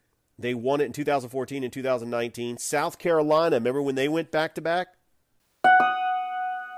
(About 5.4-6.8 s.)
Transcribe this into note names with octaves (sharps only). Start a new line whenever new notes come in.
F#5
D#6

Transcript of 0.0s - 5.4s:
They won it in 2014 and 2019. South Carolina, remember when they went back to back